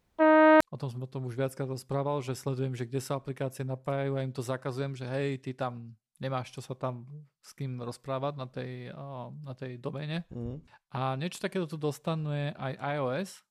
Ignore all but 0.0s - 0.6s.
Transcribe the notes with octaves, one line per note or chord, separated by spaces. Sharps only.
D#4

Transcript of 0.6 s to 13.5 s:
O tom som o tom už viackrát rozprával, že sledujem, že kde sa aplikácie napájajú a im to zakazujem, že hej, ty tam nemáš čo sa tam s kým rozprávať na tej, na tej domene. Mm. A niečo takéto tu dostanuje aj iOS